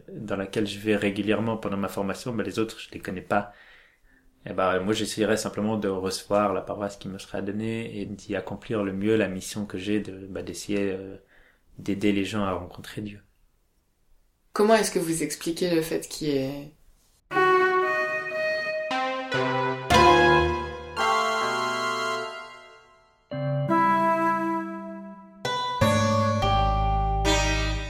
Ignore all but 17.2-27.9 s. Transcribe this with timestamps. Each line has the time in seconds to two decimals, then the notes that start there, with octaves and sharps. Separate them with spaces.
17.33 F#4
17.83 D#5
18.31 D#5
18.91 C4
19.32 C3 B4
19.90 D#2 F4 B4 C5 G#5
20.97 A3 G4 E5 F5 C6 F6
21.41 B2
23.31 C#3 C4 D5
23.69 G3 E4 E5
25.45 B4
25.81 G#2 A3 D4 C#5
26.42 G#1 G4
27.25 G3 D#4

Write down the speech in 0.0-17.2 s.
dans laquelle je vais régulièrement pendant ma formation, bah, les autres, je les connais pas. Et bah, moi, j'essayerais simplement de recevoir la paroisse qui me sera donnée et d'y accomplir le mieux la mission que j'ai de, bah, d'essayer euh, d'aider les gens à rencontrer Dieu. Comment est-ce que vous expliquez le fait qu'il y ait